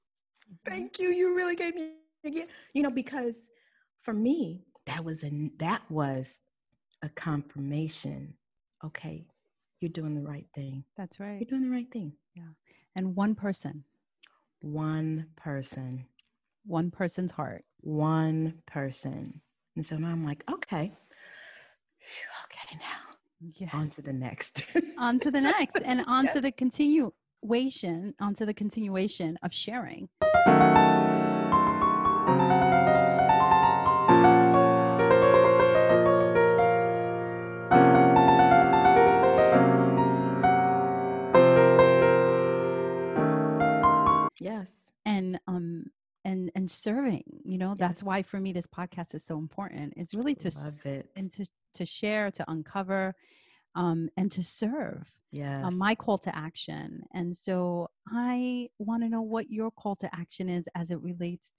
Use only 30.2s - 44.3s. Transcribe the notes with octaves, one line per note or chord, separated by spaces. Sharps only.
D#5
F5
D#3 F#3 A3 C#4 F#5
F#5
A5
C6
C6
C#6
C#6
C#3 F#3 C4 A#5
A5
F#5
F#5
F5
D#5
F5
F#5
A5
C6
A5
A#5
C6
A#2 F3 A#3 C#4 A5
F#5
C#5
A#4
C5
C#5
C5
C5
C5
D#5
A#2 F3 A#3 D#5
C#5
C#5
A#4
F5
C3 F3 A#3 C#4 F#5
F#5
A5
A5
F#5
F5
F5
A5
F#5
A#4
A#4
C5
D#5
C3 F#3 A#3 C#4 F5
A#5
F#5
C3 F3 C4 C5
A#4
C5
A#4
D#3 A3 C#4
F5
C6
C#6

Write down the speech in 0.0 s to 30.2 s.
Mm-hmm. Thank you. You really gave me again. You know, because for me, that was a that was a confirmation. Okay, you're doing the right thing. That's right. You're doing the right thing. Yeah. And one person, One person, one person's heart. one person. And so now I'm like, okay, okay, now Yes. on to the next. on to the next and on to the continuation, on to the continuation of sharing